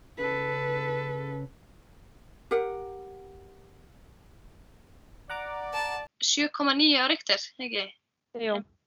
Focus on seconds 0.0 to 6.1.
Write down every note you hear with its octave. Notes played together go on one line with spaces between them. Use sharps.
C#3 A4 B4
G4 A#4 F#5
D5 F#5 A#5 D6
A5